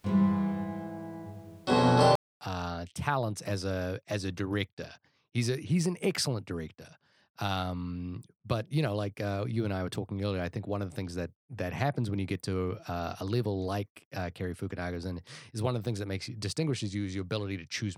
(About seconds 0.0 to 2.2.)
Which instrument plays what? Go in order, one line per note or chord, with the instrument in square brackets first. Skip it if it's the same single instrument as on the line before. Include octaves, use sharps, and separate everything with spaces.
[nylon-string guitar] G#2 E3 G3
[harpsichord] F2 B2 F#3 [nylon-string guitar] D4 G#4
[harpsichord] D3 D#3 G4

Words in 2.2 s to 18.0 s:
uh, talents as a as a director. He's a he's an excellent director. Um, but you know, like uh, you and I were talking earlier, I think one of the things that that happens when you get to uh, a level like uh, Cary Fukunaga's in is one of the things that makes you distinguishes you is your ability to choose